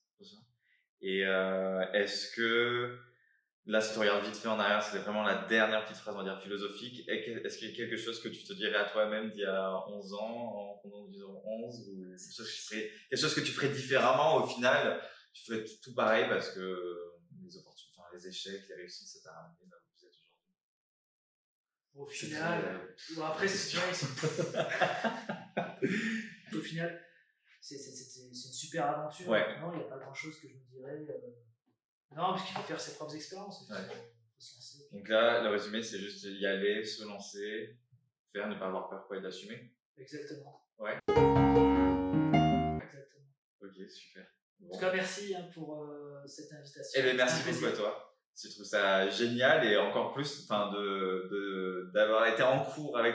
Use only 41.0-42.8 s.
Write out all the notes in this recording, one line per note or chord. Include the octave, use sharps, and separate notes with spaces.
G#4
C#2 A#4
C#2
C#3 A#4
F#2
F#2
D#3
D#2 F5
D#2